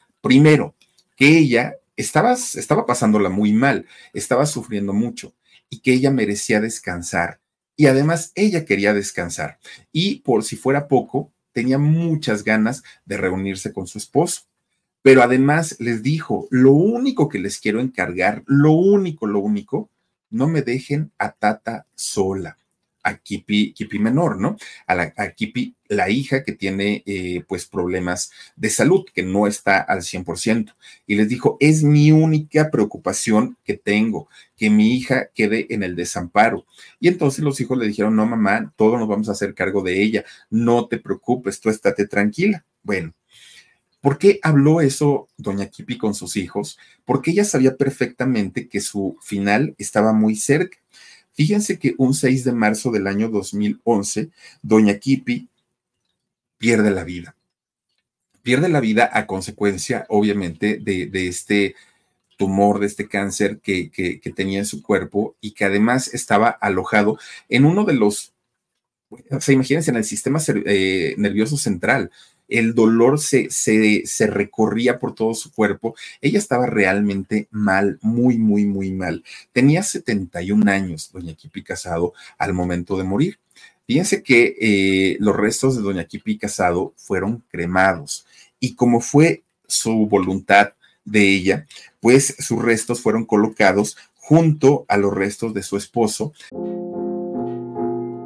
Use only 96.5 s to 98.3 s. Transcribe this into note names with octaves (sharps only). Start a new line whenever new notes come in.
F3 G#3 C4
F3 G#3 C4
B2 B3 F4 G#4
B2 B3 F4 G#4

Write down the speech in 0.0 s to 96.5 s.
Primero, que ella estaba, estaba pasándola muy mal, estaba sufriendo mucho y que ella merecía descansar. Y además ella quería descansar. Y por si fuera poco, tenía muchas ganas de reunirse con su esposo. Pero además les dijo, lo único que les quiero encargar, lo único, lo único, no me dejen a Tata sola a Kipi, Kipi menor, ¿no? A, la, Kipi, la hija que tiene eh, pues problemas de salud, que no está al 100%. Y les dijo, es mi única preocupación que tengo, que mi hija quede en el desamparo. Y entonces los hijos le dijeron, no, mamá, todos nos vamos a hacer cargo de ella, no te preocupes, tú estate tranquila. Bueno. ¿Por qué habló eso doña Kipi con sus hijos? Porque ella sabía perfectamente que su final estaba muy cerca Fíjense que un 6 de marzo del año 2011, doña Kipi pierde la vida. Pierde la vida a consecuencia, obviamente, de, este tumor, de este cáncer que, tenía en su cuerpo y que además estaba alojado en uno de los, o sea, imagínense, en el sistema eh, nervioso central el dolor se, se, recorría por todo su cuerpo. Ella estaba realmente mal, muy, muy, muy mal. Tenía 71 años, doña Kipi Casado, al momento de morir. Fíjense que eh, los restos de doña Kipi Casado fueron cremados y como fue su voluntad de ella, pues sus restos fueron colocados junto a los restos de su esposo,